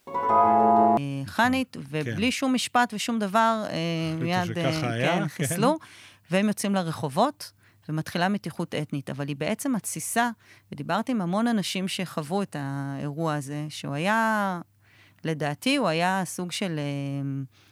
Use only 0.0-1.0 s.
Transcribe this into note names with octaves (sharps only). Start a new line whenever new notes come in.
C#5
B4
A4
A2 F4 G#4
A2
A2
A2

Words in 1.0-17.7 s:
חנית, ובלי שום משפט ושום דבר, אה, מיד אה, כן, כן. חיסלו, והם יוצאים לרחובות, ומתחילה מתיחות אתנית, אבל היא בעצם התסיסה, ודיברתי עם המון אנשים שחוו את האירוע הזה, שהוא היה, לדעתי, הוא היה סוג של אה,